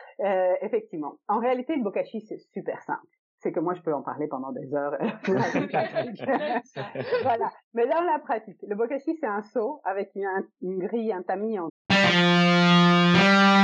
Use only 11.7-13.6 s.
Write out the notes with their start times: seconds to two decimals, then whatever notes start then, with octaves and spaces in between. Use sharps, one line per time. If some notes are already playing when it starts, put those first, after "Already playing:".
11.91 G3
12.04 F3
13.15 G3